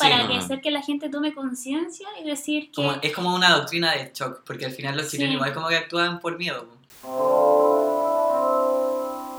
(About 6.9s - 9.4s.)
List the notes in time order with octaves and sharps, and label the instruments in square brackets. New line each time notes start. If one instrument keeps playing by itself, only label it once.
[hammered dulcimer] C3
D3
F3
G3
F4
E4
D4
E4
E4
D4
C4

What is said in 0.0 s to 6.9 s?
para que hacer que la gente tome conciencia y decir que... Como- es como una doctrina de shock, porque al final los Sí. chilenos igual como que actúan por miedo.